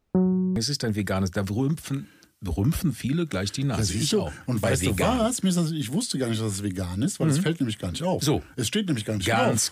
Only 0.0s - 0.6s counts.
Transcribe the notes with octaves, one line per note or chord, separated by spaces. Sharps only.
F#3